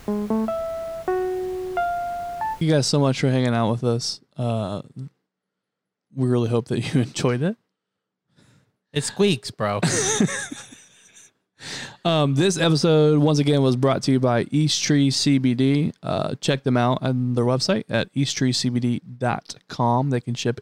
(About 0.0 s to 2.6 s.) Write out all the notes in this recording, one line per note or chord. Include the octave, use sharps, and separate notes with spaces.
G#3
A3
E5
F#4
F5
A5